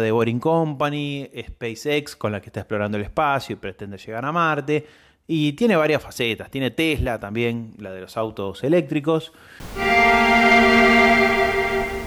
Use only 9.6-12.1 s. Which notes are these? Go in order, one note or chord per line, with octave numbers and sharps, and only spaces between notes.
A3 A#3 G4 F5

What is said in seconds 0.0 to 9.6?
The Boring Company, SpaceX, con la que está explorando el espacio y pretende llegar a Marte. Y tiene varias facetas. Tiene Tesla también, la de los autos eléctricos,